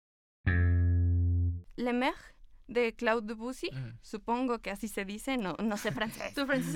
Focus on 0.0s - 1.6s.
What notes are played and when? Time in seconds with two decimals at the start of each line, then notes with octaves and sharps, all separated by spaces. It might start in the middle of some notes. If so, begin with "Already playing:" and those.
0.47 F2